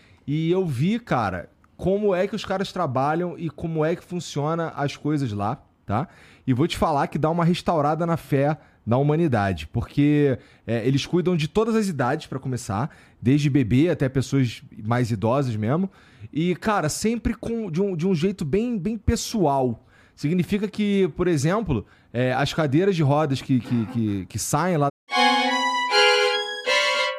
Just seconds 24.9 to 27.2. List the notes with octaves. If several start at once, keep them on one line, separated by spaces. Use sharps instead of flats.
B3 C4 F#5 G#5 C6 C#6
B5
G#4 B4 C6 F6 F#6 D7
G#6
C5 D5 B5 C#6 F6 C7